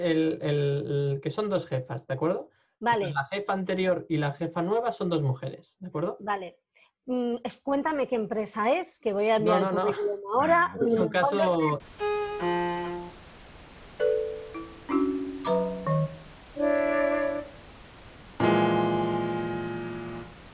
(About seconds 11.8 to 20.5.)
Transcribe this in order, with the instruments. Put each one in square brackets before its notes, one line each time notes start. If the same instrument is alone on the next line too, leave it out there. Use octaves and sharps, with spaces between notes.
[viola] G#4
F3
[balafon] A4 B4 D5
E4
C#4 D4 E4 F#4
F#3 B4 E5 A#5 B5 D6
D#3 D#5
[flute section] D4 E4 C#5 D5
[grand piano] A#2 E3 F3 G#3